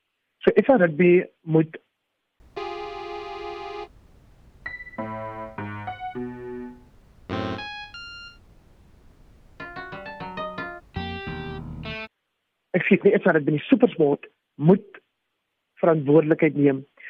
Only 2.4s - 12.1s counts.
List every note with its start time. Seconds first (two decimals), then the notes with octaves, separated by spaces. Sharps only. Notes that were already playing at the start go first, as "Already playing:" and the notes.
2.56 F4 G4 G#4
4.66 B6
4.98 A2
5.58 G#2
5.87 F#5
6.15 B2
7.30 F#2 A2 C4
7.58 G#5
7.94 F6
9.60 F4
9.76 F#4
9.92 G3
10.06 A5
10.20 F#3
10.37 D#5
10.58 F4
10.96 F2 A#3 G4
11.26 E1 D#2
11.85 A3